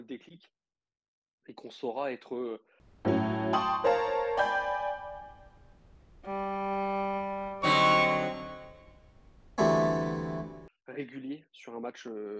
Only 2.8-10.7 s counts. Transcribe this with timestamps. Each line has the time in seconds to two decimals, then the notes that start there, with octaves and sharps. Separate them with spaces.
3.05 A2 F#3 C#4
3.53 G5 A5 C6 C#6 D#6 F#7
3.84 A#4 C5 C#5 F5 A5 A#5
4.37 D5 G5 G#5 B5 G6
6.26 G3
7.63 D3 F#3 C4 D#4 C#6
9.58 D2 E3 G3 A3 B3 C4